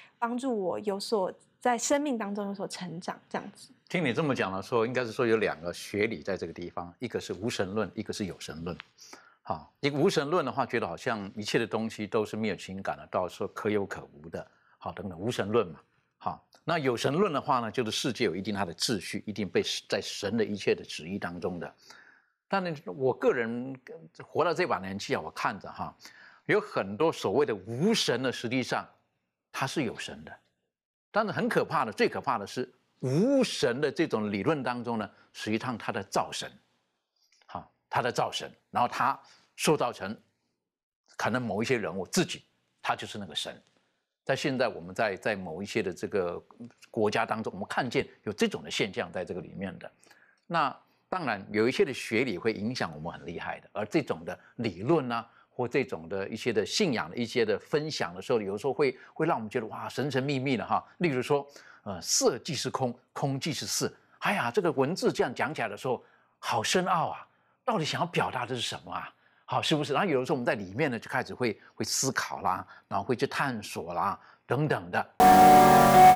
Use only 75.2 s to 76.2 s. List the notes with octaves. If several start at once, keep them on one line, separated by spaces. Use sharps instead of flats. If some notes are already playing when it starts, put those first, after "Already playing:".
Already playing: F#2 D3 F#3 G3 A#3
F#3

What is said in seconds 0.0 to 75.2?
帮助我有所在生命当中有所成长，这样子。听你这么讲了，说应该是说有两个学理在这个地方，一个是无神论，一个是有神论。好，一个无神论的话，觉得好像一切的东西都是没有情感的，到时候可有可无的。好，等等，无神论嘛。好，那有神论的话呢，就是世界有一定它的秩序，一定被在神的一切的旨意当中的。但呢，我个人活到这把年纪啊，我看着哈，有很多所谓的无神的，实际上它是有神的。但是很可怕的，最可怕的是。无神的这种理论当中呢，实际上他的造神，好，他的造神，然后他塑造成可能某一些人物自己，他就是那个神。在现在我们在在某一些的这个国家当中，我们看见有这种的现象在这个里面的。那当然有一些的学理会影响我们很厉害的，而这种的理论呢？或这种的一些的信仰的一些的分享的时候，有时候会会让我们觉得哇神神秘秘的哈。例如说，呃，色即是空，空即是色。哎呀，这个文字这样讲起来的时候，好深奥啊！到底想要表达的是什么啊？好，是不是？然后有的时候我们在里面呢，就开始会会思考啦，然后会去探索啦，等等的。